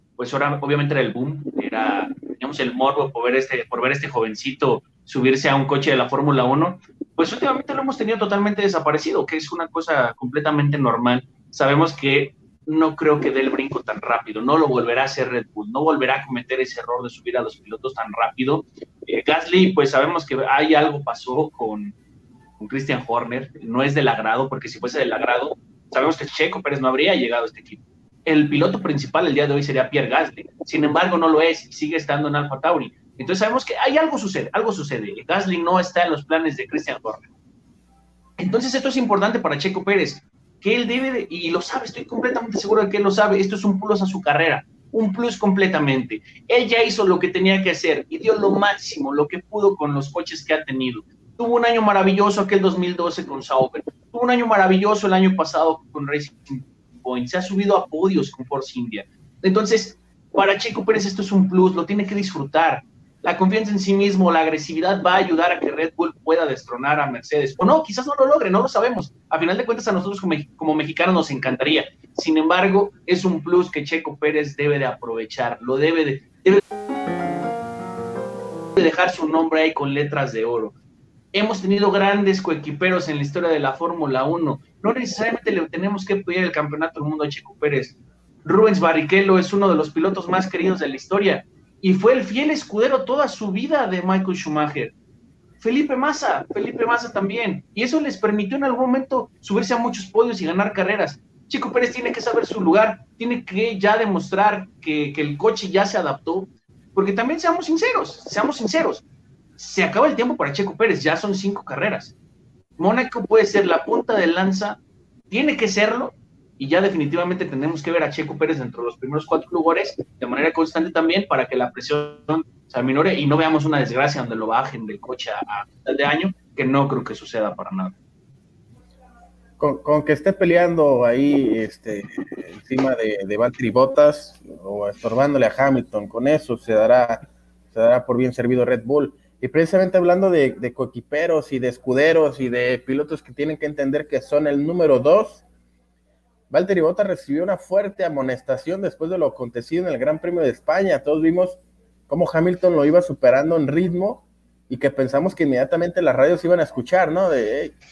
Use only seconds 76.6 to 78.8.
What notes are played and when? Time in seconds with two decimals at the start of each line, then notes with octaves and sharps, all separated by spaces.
76.71 G#3 G5
76.89 C#4
76.94 F#5
77.07 F3
77.19 F5
77.25 D3
77.42 A#3 F5
77.61 A#2
77.79 F#3
77.97 A#2
78.15 G3 C5
78.33 A#3
78.39 B4
78.52 E3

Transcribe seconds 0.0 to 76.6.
pues ahora obviamente era el boom, era, digamos, el morbo por ver este, por ver este jovencito subirse a un coche de la Fórmula 1, pues últimamente lo hemos tenido totalmente desaparecido, que es una cosa completamente normal. Sabemos que no creo que dé el brinco tan rápido, no lo volverá a hacer Red Bull, no volverá a cometer ese error de subir a los pilotos tan rápido. Eh, Gasly, pues sabemos que hay algo pasó con, Christian Horner, no es del agrado, porque si fuese del agrado, sabemos que Checo Pérez no habría llegado a este equipo. El piloto principal el día de hoy sería Pierre Gasly. Sin embargo, no lo es sigue estando en Alfa Tauri. Entonces sabemos que hay algo sucede, algo sucede. Gasly no está en los planes de Christian Horner. Entonces esto es importante para Checo Pérez, que él debe, y lo sabe, estoy completamente seguro de que él lo sabe, esto es un plus a su carrera, un plus completamente. Él ya hizo lo que tenía que hacer y dio lo máximo, lo que pudo con los coches que ha tenido. Tuvo un año maravilloso aquel 2012 con Sauber, Tuvo un año maravilloso el año pasado con Racing Point. Se ha subido a podios con Force India. Entonces, para Checo Pérez esto es un plus, lo tiene que disfrutar. La confianza en sí mismo, la agresividad va a ayudar a que Red Bull pueda destronar a Mercedes. O no, quizás no lo logre, no lo sabemos. A final de cuentas, a nosotros como, como mexicanos nos encantaría. Sin embargo, es un plus que Checo Pérez debe de aprovechar, lo debe de, debe